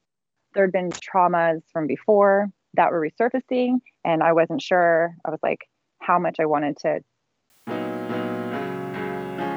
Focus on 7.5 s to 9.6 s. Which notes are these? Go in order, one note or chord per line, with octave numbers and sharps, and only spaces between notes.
A#2 F#3 B3 D#4
A#2 F#3 B3 D#4
C#2 C#3 F#3
C#2 C#3 F#3
F3 G#3 C#4